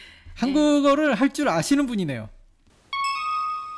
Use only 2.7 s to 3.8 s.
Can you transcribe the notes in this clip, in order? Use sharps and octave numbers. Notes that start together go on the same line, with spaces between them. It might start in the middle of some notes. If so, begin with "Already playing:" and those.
C#6
E7
D#6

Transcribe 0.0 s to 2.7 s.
한국어를 할 줄 아시는 분이네요.